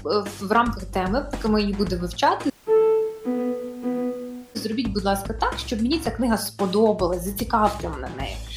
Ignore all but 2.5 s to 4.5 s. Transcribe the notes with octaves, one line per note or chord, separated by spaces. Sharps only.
A4
B3
B3